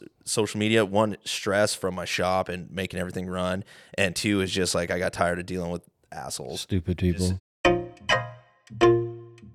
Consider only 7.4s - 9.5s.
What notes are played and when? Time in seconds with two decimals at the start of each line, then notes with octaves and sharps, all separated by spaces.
7.65 F3 C#4 D#4
8.09 C5 D#5 F5 G#5 B5
8.81 A#2 F4